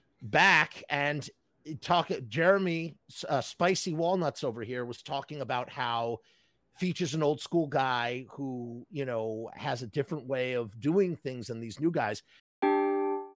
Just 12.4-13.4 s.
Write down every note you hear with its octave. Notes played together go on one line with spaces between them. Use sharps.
D4 G4 G5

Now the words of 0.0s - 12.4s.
back and talk Jeremy uh, Spicy Walnuts over here was talking about how Feech's an old school guy who you know has a different way of doing things than these new guys